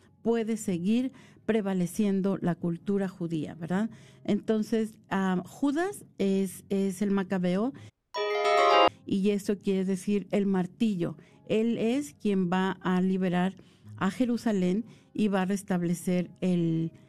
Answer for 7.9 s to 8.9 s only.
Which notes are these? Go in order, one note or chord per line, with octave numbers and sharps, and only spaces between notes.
G#4 D#5 B5
F5 C7
G4 G#4 D#5 F5 D#6 E6
F4 C#5 C6 C#6 D#6 C7
E4 C5 F5 G#5 A#5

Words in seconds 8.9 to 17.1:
y esto quiere decir el martillo. Él es quien va a liberar a Jerusalén y va a restablecer el,